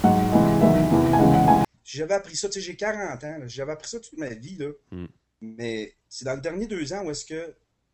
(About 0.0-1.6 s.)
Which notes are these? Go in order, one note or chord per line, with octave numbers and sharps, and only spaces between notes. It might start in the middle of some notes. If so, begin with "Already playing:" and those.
G#2 F#3 F#5
C3 E3 G#3
E2 D#3 F#3 E5
E2 C3 E3
G#5
E2 C#3 G#3 F#5
F#5
C3 E3 G#3 G#5